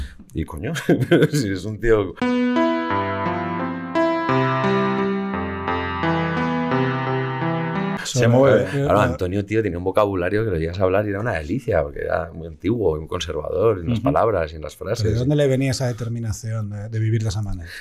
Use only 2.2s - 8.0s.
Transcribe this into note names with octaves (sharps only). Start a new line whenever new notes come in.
B3
E4
G2
F3
C4
E4
C3
G3
G3
F2
F2
E3
B3
C3
C3
E3
G3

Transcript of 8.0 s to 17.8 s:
Se mueve. Claro, Antonio, tío, tenía un vocabulario que lo llegas a hablar y era una delicia, porque era muy antiguo, muy conservador en las palabras y en las pero ¿De frases. dónde le venía esa determinación de, de vivir de esa manera?